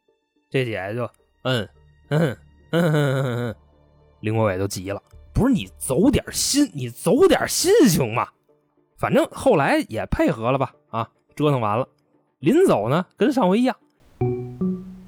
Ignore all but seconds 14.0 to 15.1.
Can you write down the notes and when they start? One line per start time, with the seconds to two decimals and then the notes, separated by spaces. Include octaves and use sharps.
14.21 B2 F#4
14.61 F#3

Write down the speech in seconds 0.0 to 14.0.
这姐姐就嗯嗯嗯嗯嗯嗯，林国伟就急了，不是你走点心，你走点心行吗？反正后来也配合了吧，啊，折腾完了，临走呢，跟上回一样，